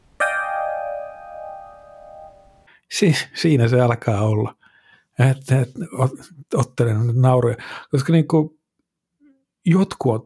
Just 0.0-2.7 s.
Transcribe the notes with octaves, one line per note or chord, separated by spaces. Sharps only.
D5 D#5 F5 G5 G#5 D#6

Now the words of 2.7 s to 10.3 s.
si, siinä se alkaa olla. Että et, ottelen nyt nauruja. Koska niin kuin, jotkut on